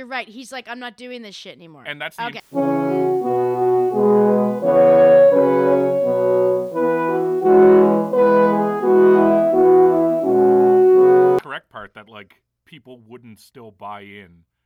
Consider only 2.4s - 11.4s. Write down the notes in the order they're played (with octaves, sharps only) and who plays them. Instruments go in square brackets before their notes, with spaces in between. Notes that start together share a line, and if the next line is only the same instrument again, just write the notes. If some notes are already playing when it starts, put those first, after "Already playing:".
[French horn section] C#3 E3 C#4
F#4
B2 B3 F#4
F#4
B2 G#3 B3 G#4
B4
C#3 E3 B3 C#5
C#3 F#3 C#4 B4
C#5
B2 F#3 B3
E3 B3 B4
F#4
E3 G#3 C#4 F#4
B4
E3 G#3 B3 B4
G#4
E3 G#3 B3 F#4
E4
E3 B3 F#4
E4
B2 G#3 C#4 F#4
C#3 F#3 B3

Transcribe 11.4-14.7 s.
incorrect part that like people wouldn't still buy in,